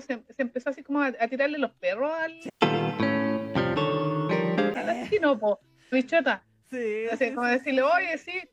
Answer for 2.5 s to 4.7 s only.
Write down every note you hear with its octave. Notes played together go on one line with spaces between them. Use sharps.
A#2 D#3 G3 B3 F4 A4
A2 C#4
F2 C3 F3 G3
D3 D#3 A4 C#5
F3 G3 A#4
G#3 D4 G4 G#4 C5 F5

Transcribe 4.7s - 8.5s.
al asesino, po, bichota. Sí, Así, sí, como sí, decirle, oye, sí,